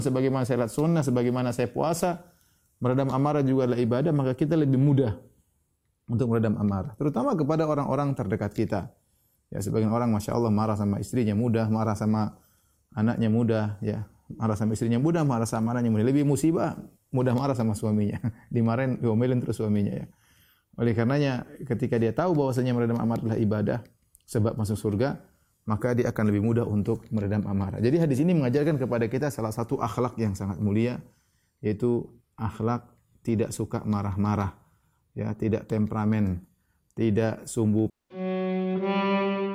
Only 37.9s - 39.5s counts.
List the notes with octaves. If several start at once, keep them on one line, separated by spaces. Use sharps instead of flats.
F#3
G3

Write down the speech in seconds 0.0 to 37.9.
sebagaimana saya lihat sunnah, sebagaimana saya puasa, meredam amarah juga adalah ibadah, maka kita lebih mudah untuk meredam amarah, terutama kepada orang-orang terdekat kita. Ya, sebagian orang masya Allah marah sama istrinya mudah, marah sama anaknya mudah, ya, marah sama istrinya mudah, marah sama anaknya mudah. Lebih musibah mudah marah sama suaminya, dimarahin, diomelin terus suaminya ya. Oleh karenanya ketika dia tahu bahwasanya meredam amarah adalah ibadah sebab masuk surga, maka dia akan lebih mudah untuk meredam amarah. Jadi hadis ini mengajarkan kepada kita salah satu akhlak yang sangat mulia yaitu akhlak tidak suka marah-marah ya tidak temperamen, tidak sumbu